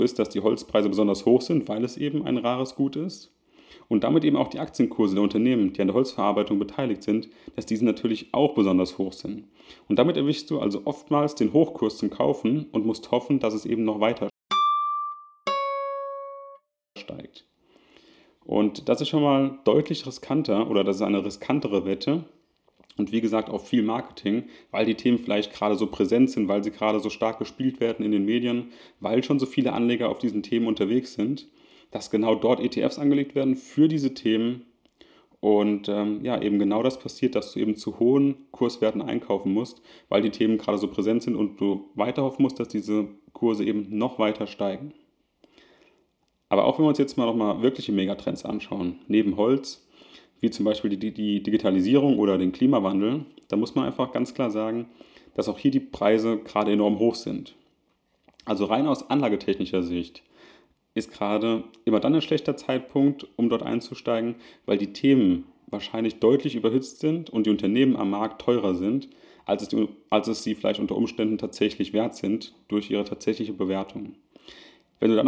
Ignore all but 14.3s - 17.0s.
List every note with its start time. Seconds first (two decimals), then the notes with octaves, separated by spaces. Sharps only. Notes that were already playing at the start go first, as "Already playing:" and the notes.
14.51 D6
15.47 C#5